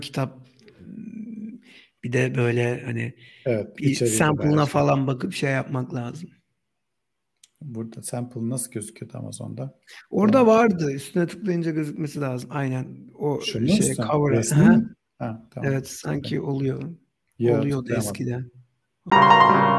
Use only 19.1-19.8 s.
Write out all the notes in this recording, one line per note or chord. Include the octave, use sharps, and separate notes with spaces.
C#3 G3 A#5
C6
A#5
C6
C#3 G3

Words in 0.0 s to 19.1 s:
kitap bir de böyle hani evet, bir sample'ına falan bakıp şey yapmak lazım. Burada sample nasıl gözüküyordu Amazon'da? Orada o, vardı. Üstüne tıklayınca gözükmesi lazım. Aynen. O Şunu şey cover. Ha, tamam. Evet sanki oluyor. Ya, Oluyordu eskiden. O